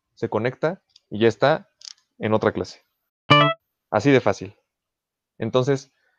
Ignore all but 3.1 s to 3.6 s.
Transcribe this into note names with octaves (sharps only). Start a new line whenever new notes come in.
D3 D5
E5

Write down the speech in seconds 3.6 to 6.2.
Así de fácil. Entonces,